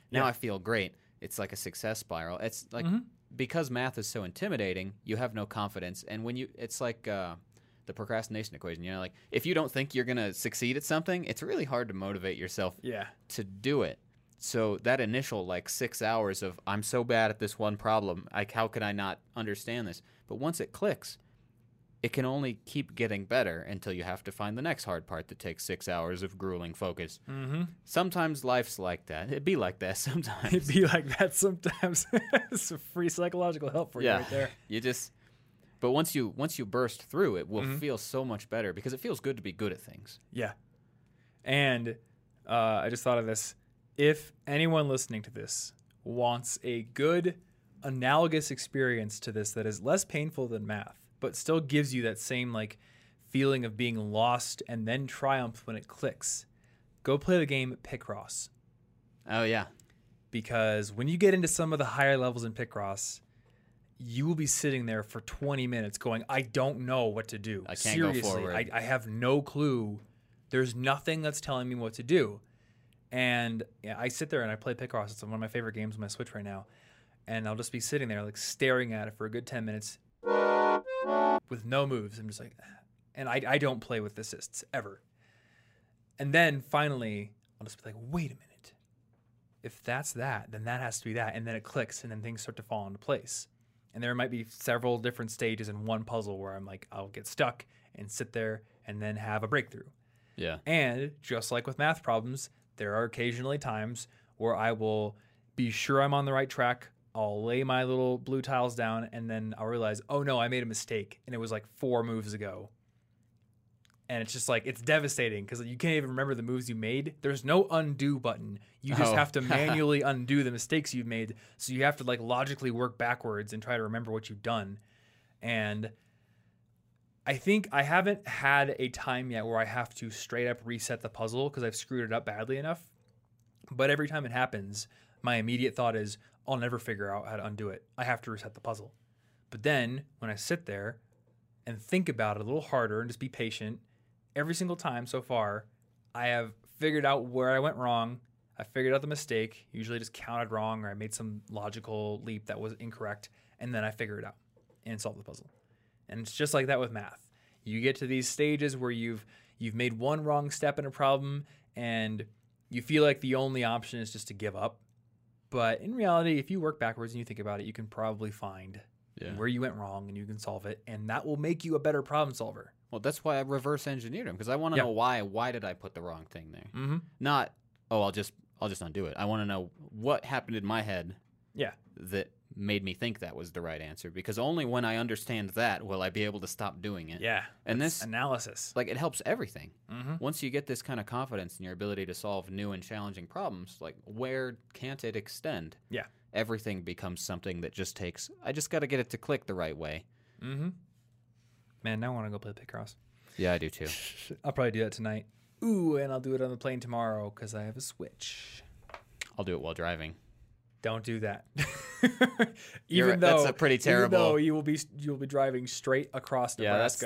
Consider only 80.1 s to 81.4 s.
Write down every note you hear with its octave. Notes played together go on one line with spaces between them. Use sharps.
G#3 D4 F#4 A#4 B4
C5
A3 C#4 D4 F#4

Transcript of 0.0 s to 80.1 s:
Now Yeah. I feel great. It's like a success spiral. It's like because math is so intimidating, you have no confidence, and when you, it's like. Uh, the procrastination equation, you know, like if you don't think you're gonna succeed at something, it's really hard to motivate yourself Yeah. to do it. So that initial like six hours of I'm so bad at this one problem, like how could I not understand this? But once it clicks, it can only keep getting better until you have to find the next hard part that takes six hours of grueling focus. Mm-hmm. Sometimes life's like that. It'd be like that sometimes. It'd be like that sometimes. it's a free psychological help for you yeah, right there. you just. But once you once you burst through, it will Mm-hmm. feel so much better because it feels good to be good at things. Yeah. And uh, I just thought of this. If anyone listening to this wants a good analogous experience to this that is less painful than math, but still gives you that same like feeling of being lost and then triumph when it clicks, go play the game Picross. Oh yeah, Because when you get into some of the higher levels in Picross, you will be sitting there for 20 minutes going, I don't know what to do. I can't go Seriously, forward. I, I have no clue. There's nothing that's telling me what to do. And yeah, I sit there and I play Picross. It's one of my favorite games on my Switch right now. And I'll just be sitting there, like staring at it for a good 10 minutes